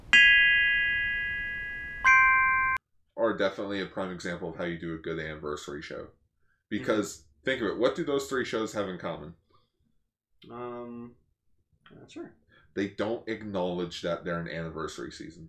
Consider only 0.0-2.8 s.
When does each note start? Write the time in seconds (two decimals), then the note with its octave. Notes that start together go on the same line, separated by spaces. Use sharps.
0.13 G#6 B6 C7 D#7 F7 G7
2.05 C6 G6 C7 D7